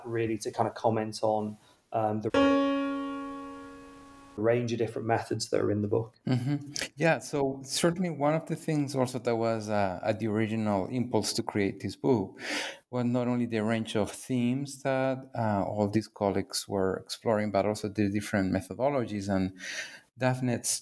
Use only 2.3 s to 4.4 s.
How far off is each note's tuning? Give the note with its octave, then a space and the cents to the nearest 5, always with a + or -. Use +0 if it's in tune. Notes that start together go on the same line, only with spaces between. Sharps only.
C#4 +0 A#4 +0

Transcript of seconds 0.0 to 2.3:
really to kind of comment on um, the